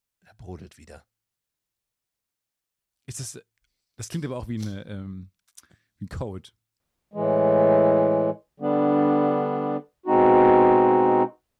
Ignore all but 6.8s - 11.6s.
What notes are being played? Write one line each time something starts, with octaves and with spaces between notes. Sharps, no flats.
A2 E3 G#3
D3 G3 B3 D4
B2 G#3 C4 D#4 F#4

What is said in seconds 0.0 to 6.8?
er brodelt wieder. Ist das, das klingt aber auch wie, eine, ähm, wie ein Code.